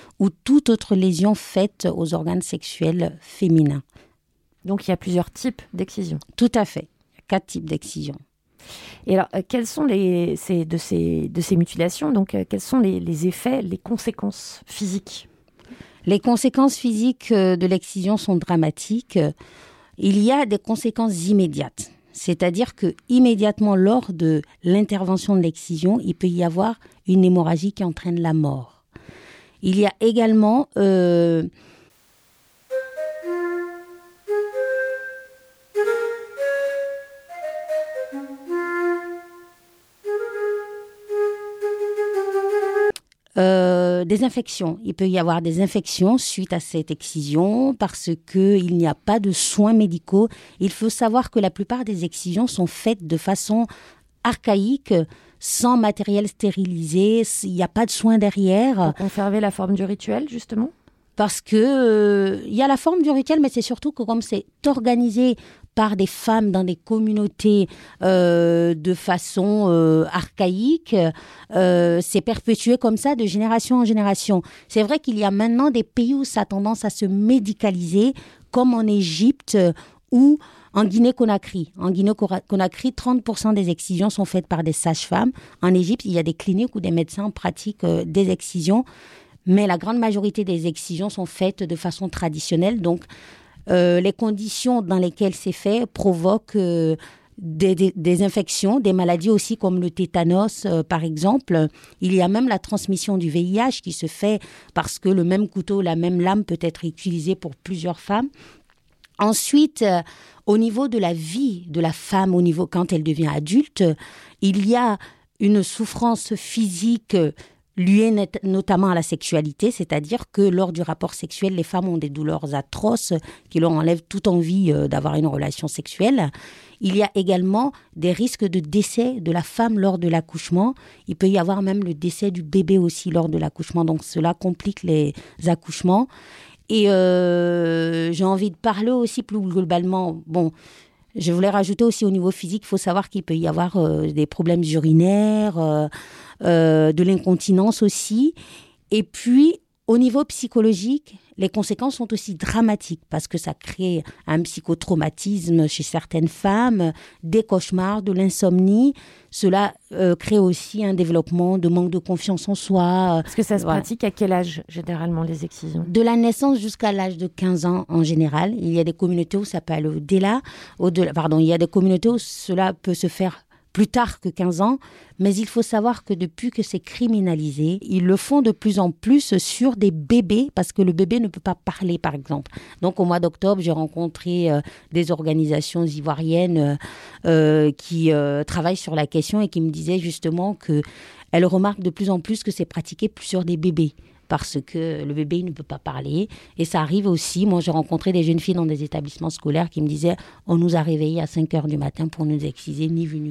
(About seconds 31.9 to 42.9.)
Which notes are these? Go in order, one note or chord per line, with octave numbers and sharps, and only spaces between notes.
C5
D#5
F4
G#4
C5
G#4
A#4
C#5
F5
D#5
D#5
C5
C#4
F4
G#4
A#4
G#4
G#4
G#4
G#4
G#4
G4
G4
G#4
G4
G#4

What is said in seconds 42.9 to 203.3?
euh, des infections. Il peut y avoir des infections suite à cette excision parce que il n'y a pas de soins médicaux. Il faut savoir que la plupart des excisions sont faites de façon archaïque, sans matériel stérilisé. Il n'y a pas de soins derrière. Pour conserver la forme du rituel, justement? Parce que euh, il y a la forme du rituel, mais c'est surtout que comme c'est organisé par des femmes dans des communautés euh, de façon euh, archaïque, euh, c'est perpétué comme ça de génération en génération. C'est vrai qu'il y a maintenant des pays où ça a tendance à se médicaliser, comme en Égypte ou en Guinée-Conakry. En Guinée-Conakry, 30% des excisions sont faites par des sages-femmes. En Égypte, il y a des cliniques où des médecins pratiquent des excisions mais la grande majorité des excisions sont faites de façon traditionnelle. Donc, euh, les conditions dans lesquelles c'est fait provoquent euh, des, infections, des maladies aussi comme le tétanos, euh, par exemple. Il y a même la transmission du VIH qui se fait parce que le même couteau, la même lame peut être utilisée pour plusieurs femmes. Ensuite, au niveau de la vie de la femme, au niveau quand elle devient adulte, il y a une souffrance physique liées notamment à la sexualité, c'est-à-dire que lors du rapport sexuel, les femmes ont des douleurs atroces qui leur enlèvent toute envie euh, d'avoir une relation sexuelle. Il y a également des risques de décès de la femme lors de l'accouchement. Il peut y avoir même le décès du bébé aussi lors de l'accouchement, donc cela complique les accouchements. Et euh, j'ai envie de parler aussi plus globalement. Bon, je voulais rajouter aussi au niveau physique, il faut savoir qu'il peut y avoir euh, des problèmes urinaires, euh, euh, de l'incontinence aussi. Et puis, au niveau psychologique, les conséquences sont aussi dramatiques parce que ça crée un psychotraumatisme chez certaines femmes, des cauchemars, de l'insomnie. Cela euh, crée aussi un développement de manque de confiance en soi. Est-ce que ça se voilà. pratique à quel âge généralement les excisions? De la naissance jusqu'à l'âge de 15 ans en général. Il y a des communautés où ça peut aller au-delà. Au pardon, il y a des communautés où cela peut se faire plus tard que 15 ans, mais il faut savoir que depuis que c'est criminalisé, ils le font de plus en plus sur des bébés parce que le bébé ne peut pas parler, par exemple. Donc au mois d'octobre, j'ai rencontré euh, des organisations ivoiriennes euh, euh, qui travaillent sur la question et qui me disaient justement que elles remarquent de plus en plus que c'est pratiqué sur des bébés parce que le bébé ne peut pas parler. Et ça arrive aussi, moi j'ai rencontré des jeunes filles dans des établissements scolaires qui me disaient on nous a réveillés à 5 heures du matin pour nous exciser, ni vu ni